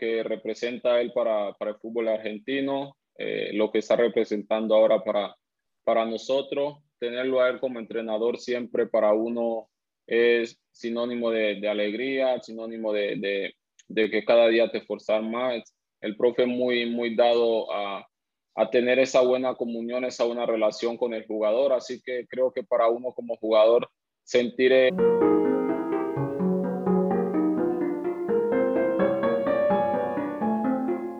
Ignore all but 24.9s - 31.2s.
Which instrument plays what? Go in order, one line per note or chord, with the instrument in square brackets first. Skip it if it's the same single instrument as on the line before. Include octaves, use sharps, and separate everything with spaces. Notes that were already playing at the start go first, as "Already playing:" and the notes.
Already playing: [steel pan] F#3
[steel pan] A#3 [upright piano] A#4
[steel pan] D#4 [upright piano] G#4
[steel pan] C4
E4
G4
C#3
F#3
B3
[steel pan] F#3 [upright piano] G#4
[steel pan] A#3 [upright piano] G4
[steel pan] D#4
[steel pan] B3 [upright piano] F4
[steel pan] D4
F4
[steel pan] G#3 [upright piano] A#4
[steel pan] C4 [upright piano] C5
[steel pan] E4 [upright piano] C5
[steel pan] G3 [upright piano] C#5
[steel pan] A#3 [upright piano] C#5
[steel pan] C#4 [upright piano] D5
[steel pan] G3 [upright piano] G#5
[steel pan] B3
D4
[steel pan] A3 [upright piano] G#5
[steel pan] C4
F4